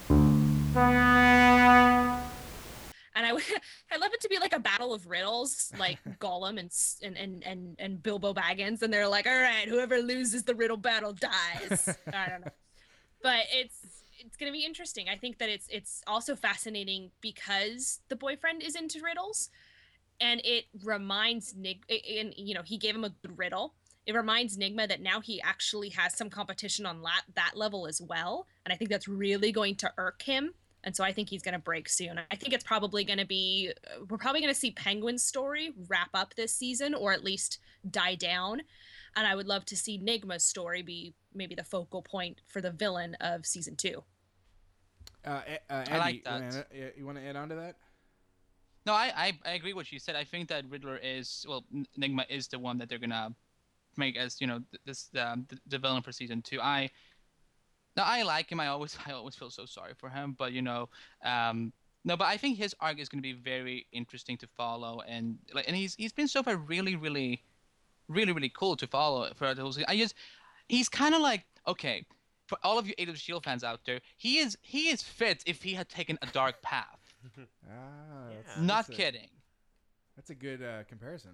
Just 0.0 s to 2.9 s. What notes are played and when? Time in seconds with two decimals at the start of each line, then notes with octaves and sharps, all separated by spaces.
0.10 D2
0.76 B3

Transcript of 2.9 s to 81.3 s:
and I would I love it to be like a battle of riddles, like Gollum and and and and and Bilbo Baggins, and they're like, all right, whoever loses the riddle battle dies. I don't know, but it's it's gonna be interesting. I think that it's it's also fascinating because the boyfriend is into riddles and it reminds Nig and you know he gave him a good riddle. It reminds Nygma that now he actually has some competition on la- that level as well, and I think that's really going to irk him. And so I think he's going to break soon. I think it's probably going to be uh, we're probably going to see Penguin's story wrap up this season, or at least die down. And I would love to see Nygma's story be maybe the focal point for the villain of season two. Uh, uh, Andy, I like You wanna, that. add- you want to add on to that? No, I, I I agree with what you said. I think that Riddler is well, Enigma is the one that they're gonna make as you know this um, the, the villain for season two. I no, I like him. I always I always feel so sorry for him, but you know, um, no, but I think his arc is gonna be very interesting to follow, and like, and he's he's been so far really really really really cool to follow for the whole season. I just he's kind of like okay. For all of you Agents of Shield fans out there, he is he is Fitz if he had taken a dark path. Ah, that's, Not that's a- kidding. That's a good uh, comparison.